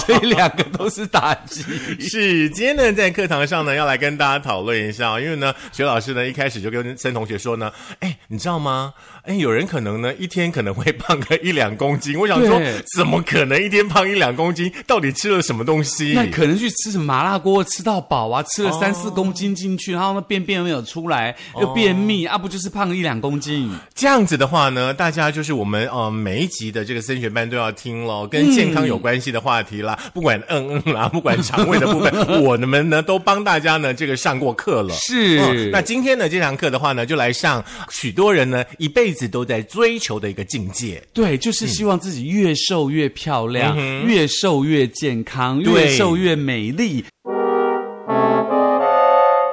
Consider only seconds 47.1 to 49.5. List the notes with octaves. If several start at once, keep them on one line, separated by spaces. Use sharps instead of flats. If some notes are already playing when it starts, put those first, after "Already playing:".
G#3 B3 G4 A#4
C3 G#3 A3 C#4
C4 G#4 C5 D5 D#5
C5 C#5 D#5 F5 F#5 A5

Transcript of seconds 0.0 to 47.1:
所以两个都是打击。是，今天呢，在课堂上呢，要来跟大家讨论一下，因为呢，学老师呢一开始就跟森同学说呢，哎，你知道吗？哎，有人可能呢一天可能会胖个一两公斤，我想说，怎么可能一天胖一两公斤？到底吃了什么东西？那可能去吃什么麻辣锅吃到饱啊，吃了三四公斤进去，然后那便便没有出来，又便秘啊，不就是胖了一两公斤？这样子的话呢，大家就是我们呃每一集的这个升学班都要听咯，跟健康有关系的话题啦，不管嗯嗯啦，不管肠胃的部分，我们呢都帮大家呢这个上过课了。是嗯那今天呢这堂课的话呢，就来上许多人呢一辈子都在追求的一个境界。对，就是希望自己越瘦越漂亮，嗯越瘦越健康，越瘦越美丽。